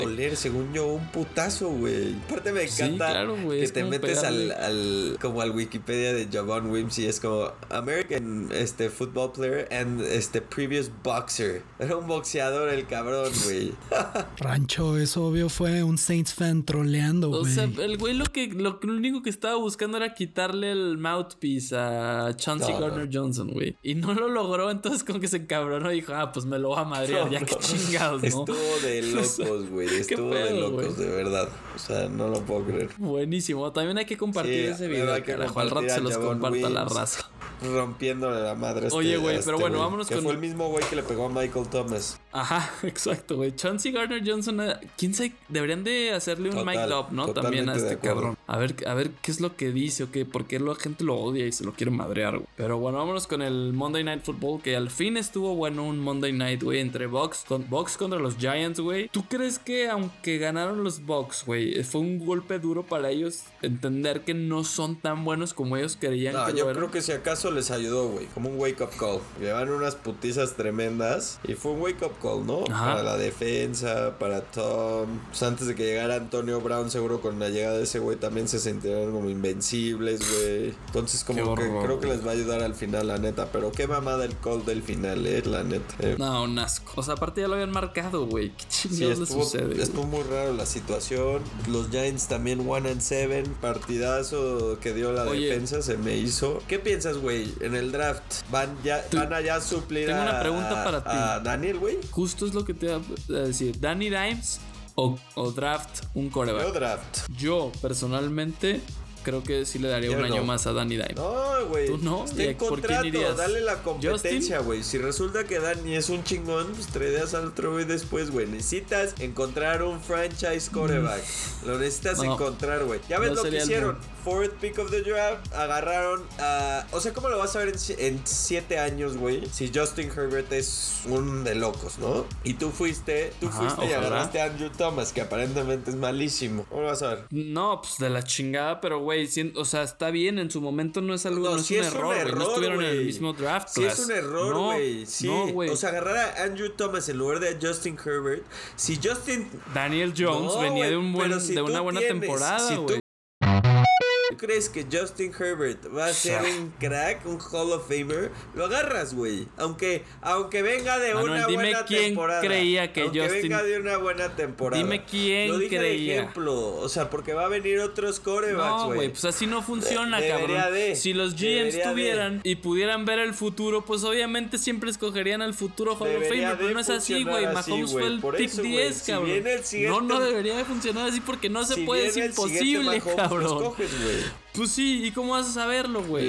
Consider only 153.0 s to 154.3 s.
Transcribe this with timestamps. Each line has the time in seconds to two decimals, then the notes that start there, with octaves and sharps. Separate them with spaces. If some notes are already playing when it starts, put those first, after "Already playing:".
153.42 C2 G2
153.64 B2
153.84 F#5
154.01 B4